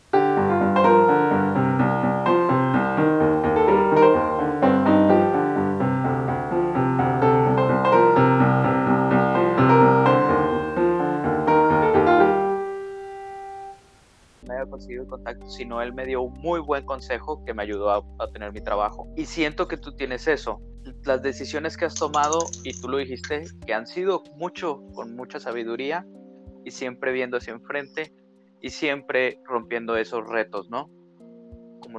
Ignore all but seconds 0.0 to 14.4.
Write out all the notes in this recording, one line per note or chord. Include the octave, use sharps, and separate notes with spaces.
D3 G4
G2
F4
G2
C5
F3 A#4
D3
G2
C3
C2
C2
F3 C5
C3
C2
D#3
D#2
D#2
A4
G3 A#4
D#3
A#4
C5
D#2
D3
G2 C4
G2 D#4
F3 G4
D3
G2
C3
D2
D2
F3
C3
D2
C3 A4
C2
C5
C2
C5
F3 A#4
C3
C2
C3
C2
C2
F3 C5
C3
A#4
C2
D3 C5
D#2
D#2
F3
D3
D#2
D#3 A#4
D#2
A4
D#2 G4
F4
G3 G4